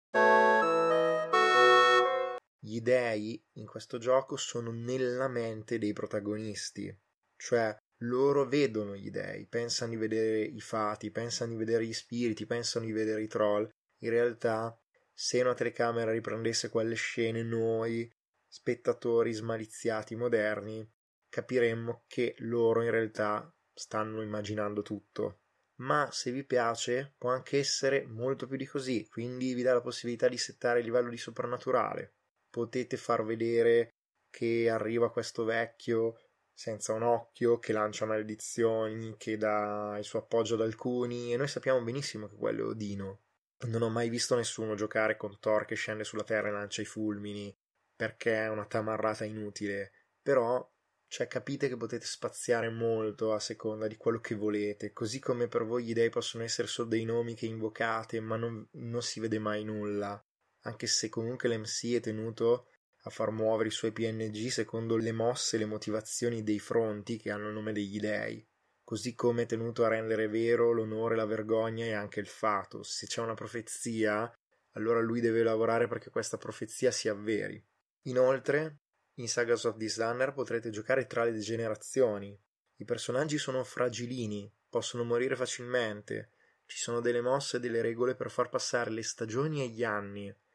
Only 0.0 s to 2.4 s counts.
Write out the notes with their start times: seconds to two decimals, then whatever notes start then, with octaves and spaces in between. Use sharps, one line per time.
0.14 B2 A3 C#5
0.62 E3 E6
0.90 D#5
1.33 A3 F#4 C#6 E6
1.55 B2
2.05 C5